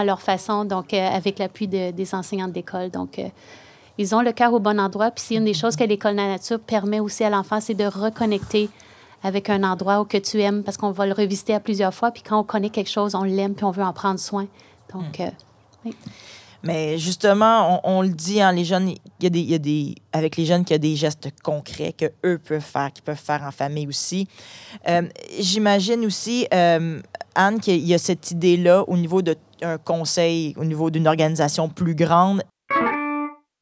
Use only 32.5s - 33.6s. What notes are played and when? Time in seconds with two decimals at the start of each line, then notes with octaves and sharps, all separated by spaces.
32.71 C#5
32.76 E4
32.81 A#3
32.86 A4
32.91 D4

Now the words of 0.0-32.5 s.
leur façon, donc avec l'appui de, des enseignants d'école. Donc, ils ont le cœur au bon endroit. Puis c'est une des choses que l'école de la nature permet aussi à l'enfant, c'est de reconnecter avec un endroit où que tu aimes, parce qu'on va le revisiter à plusieurs fois. Puis quand on connaît quelque chose, on l'aime, puis on veut en prendre soin. Donc, hmm. oui. Mais justement, on, le dit, hein, les jeunes, il y, a des, y a des, avec les jeunes, qu'il y a des gestes concrets que eux peuvent faire, qu'ils peuvent faire en famille aussi. Euh, j'imagine aussi, euh, Anne, qu'il y a cette idée-là au niveau d'un conseil, au niveau d'une organisation plus grande.